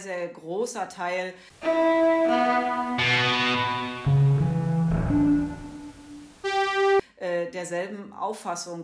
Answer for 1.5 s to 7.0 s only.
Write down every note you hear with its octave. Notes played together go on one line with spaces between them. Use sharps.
E4
B3
B2
C#3
E3
D1
D4
G4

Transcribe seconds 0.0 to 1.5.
sehr großer Teil